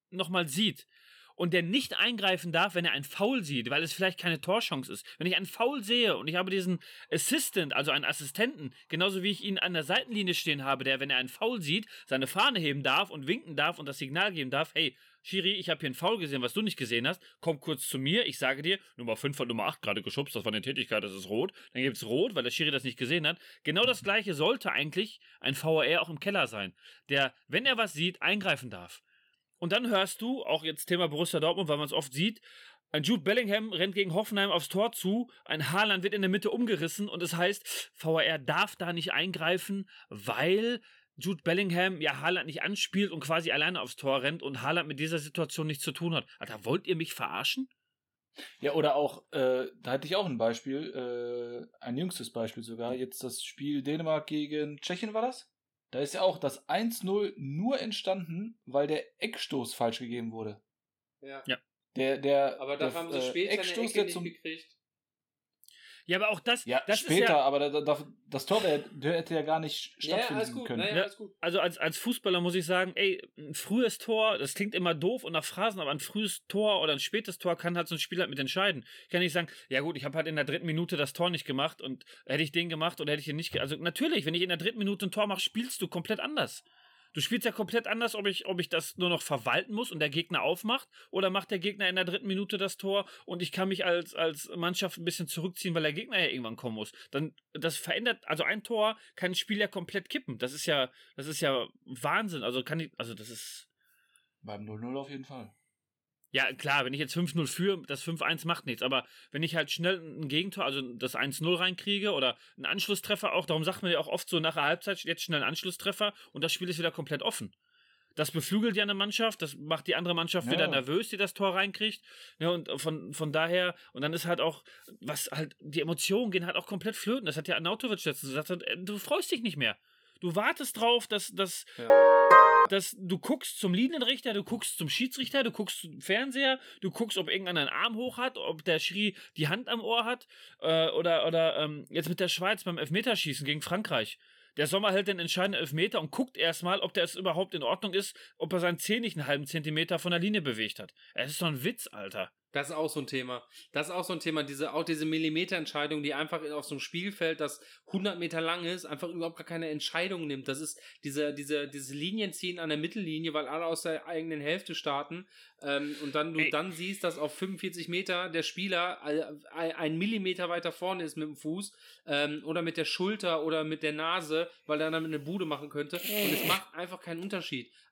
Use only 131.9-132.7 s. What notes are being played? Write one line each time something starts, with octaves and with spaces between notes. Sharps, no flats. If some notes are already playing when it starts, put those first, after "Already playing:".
Already playing: G#3 D#4 A#4 C#5
C5 D#5